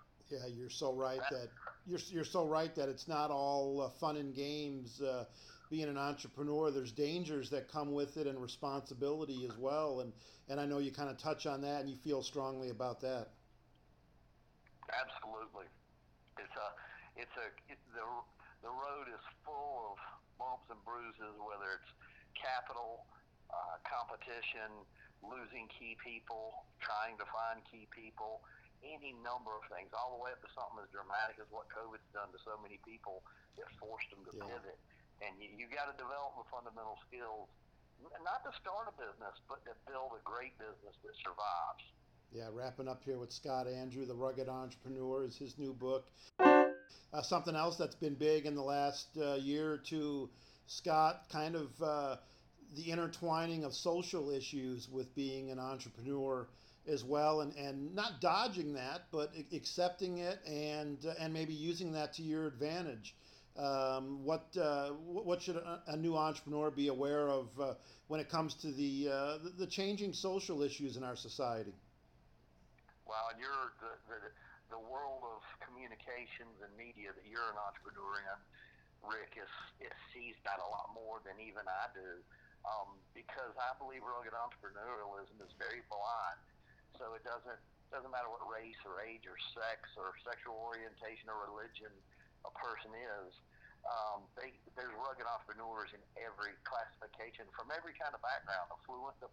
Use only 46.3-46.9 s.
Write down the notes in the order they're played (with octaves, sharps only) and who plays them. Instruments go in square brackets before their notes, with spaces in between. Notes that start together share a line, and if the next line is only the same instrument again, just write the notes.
[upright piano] F#4
C5
D4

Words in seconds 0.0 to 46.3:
Yeah, you're so right that you're you're so right that it's not all uh, fun and games. Uh, being an entrepreneur, there's dangers that come with it and responsibility as well. And and I know you kind of touch on that, and you feel strongly about that. Absolutely, it's a it's a it, the the road is full of bumps and bruises, whether it's capital, uh, competition, losing key people, trying to find key people any number of things, all the way up to something as dramatic as what COVID's done to so many people that forced them to yeah. pivot. And you, you got to develop the fundamental skills, not to start a business, but to build a great business that survives. Yeah, wrapping up here with Scott Andrew, The Rugged Entrepreneur, is his new book.